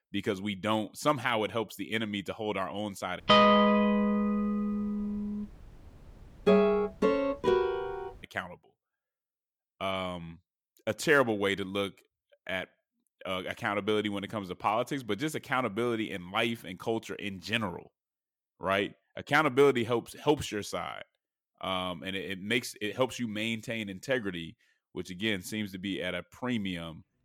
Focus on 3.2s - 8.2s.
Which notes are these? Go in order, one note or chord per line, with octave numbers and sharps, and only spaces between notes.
G#3 B4 D#5
G3 G#4 A#4 C#5 E5
C#4 A4 C5 C#5
F#4 G4 A#4 B4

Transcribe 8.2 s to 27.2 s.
accountable. Um a terrible way to look at uh, accountability when it comes to politics, but just accountability in life and culture in general, right? Accountability helps helps your side, um, and it, it makes it helps you maintain integrity, which again seems to be at a premium